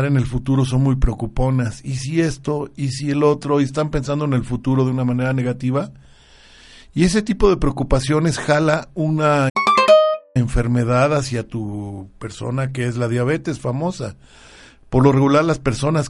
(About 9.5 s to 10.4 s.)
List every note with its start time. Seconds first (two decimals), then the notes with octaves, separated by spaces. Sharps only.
9.56 C#6
9.67 D6
9.77 C5
9.88 D#5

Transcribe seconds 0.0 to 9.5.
en el futuro son muy preocuponas. ¿Y si esto? ¿Y si el otro? Y están pensando en el futuro de una manera negativa. Y ese tipo de preocupaciones jala una